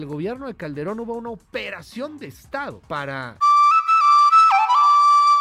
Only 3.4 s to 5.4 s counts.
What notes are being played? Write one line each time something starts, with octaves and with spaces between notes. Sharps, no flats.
D6
E6
E6
D6
E6
G5
A5
B5
D6